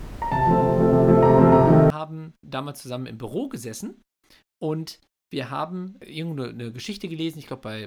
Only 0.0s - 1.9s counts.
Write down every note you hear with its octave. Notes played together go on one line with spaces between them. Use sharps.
A#5
C3 A5
F3 A3 C4
C3
F3 A3 C4
C3
F3 A3 C4
C3 A#5
F3 A3 C4
C3 A#5
D#3 A3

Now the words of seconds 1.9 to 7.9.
haben damals zusammen im Büro gesessen und wir haben irgendwo eine Geschichte gelesen, ich glaube bei,